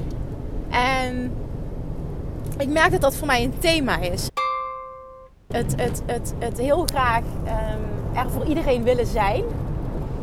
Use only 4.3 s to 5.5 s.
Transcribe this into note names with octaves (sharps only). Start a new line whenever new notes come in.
C5 C6 D6